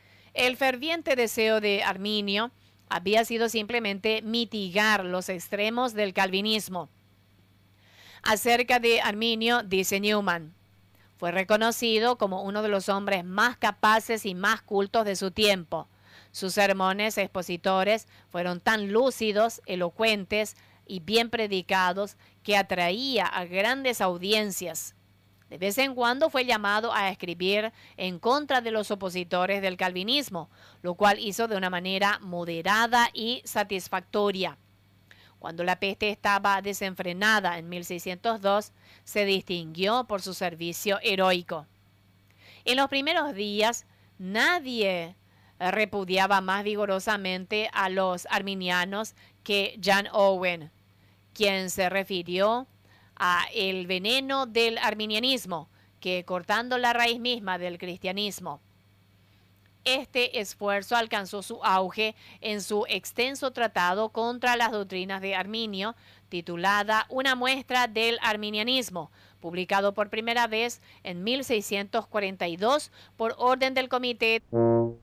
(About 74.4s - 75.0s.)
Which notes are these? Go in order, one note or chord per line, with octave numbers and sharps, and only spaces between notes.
A#2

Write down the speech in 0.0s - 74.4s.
El ferviente deseo de Arminio había sido simplemente mitigar los extremos del calvinismo. Acerca de Arminio, dice Newman, fue reconocido como uno de los hombres más capaces y más cultos de su tiempo sus sermones expositores fueron tan lúcidos, elocuentes y bien predicados que atraía a grandes audiencias. De vez en cuando fue llamado a escribir en contra de los opositores del calvinismo, lo cual hizo de una manera moderada y satisfactoria. Cuando la peste estaba desenfrenada en 1602, se distinguió por su servicio heroico. En los primeros días, nadie repudiaba más vigorosamente a los arminianos que John Owen, quien se refirió a el veneno del arminianismo, que cortando la raíz misma del cristianismo. Este esfuerzo alcanzó su auge en su extenso tratado contra las doctrinas de Arminio, titulada Una muestra del arminianismo, publicado por primera vez en 1642 por orden del Comité